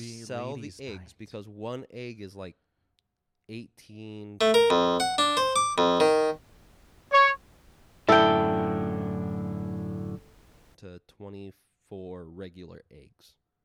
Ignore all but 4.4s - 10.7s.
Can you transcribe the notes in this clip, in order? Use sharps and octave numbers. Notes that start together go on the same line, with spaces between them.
A3
A#4
F2
F#5
D4
C5
D6
F2
D#3
C#5
F#2 A2 D3 E4 A4 G5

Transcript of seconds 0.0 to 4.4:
be sell the ladies' eggs night. because one egg is like eighteen